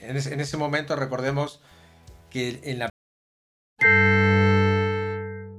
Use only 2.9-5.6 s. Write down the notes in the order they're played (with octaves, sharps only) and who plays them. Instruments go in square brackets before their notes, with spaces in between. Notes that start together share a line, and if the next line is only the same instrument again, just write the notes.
[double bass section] G2 [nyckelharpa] A4 [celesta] G6 A#6 C7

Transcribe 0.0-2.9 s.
en ese, en ese momento recordemos que en la